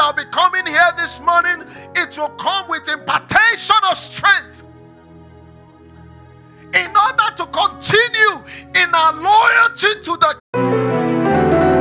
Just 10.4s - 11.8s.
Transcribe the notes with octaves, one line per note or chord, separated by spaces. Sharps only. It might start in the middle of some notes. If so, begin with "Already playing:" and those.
B2 F#3 C4 B4
A4
C3 E3 B3 E4
E2 D3 A3 C4 G4
F#4
E4
F#4